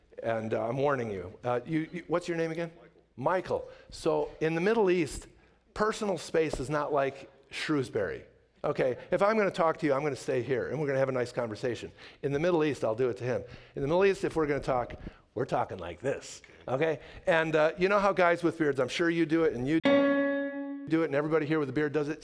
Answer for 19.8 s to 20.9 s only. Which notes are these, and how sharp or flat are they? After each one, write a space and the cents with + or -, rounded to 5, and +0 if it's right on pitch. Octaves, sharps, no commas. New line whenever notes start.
C#4 +15